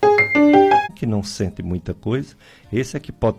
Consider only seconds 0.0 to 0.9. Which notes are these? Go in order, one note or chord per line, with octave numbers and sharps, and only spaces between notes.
G#4
C7
D4
G4
G#5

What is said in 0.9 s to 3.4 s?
que não sente muita coisa, esse é que pode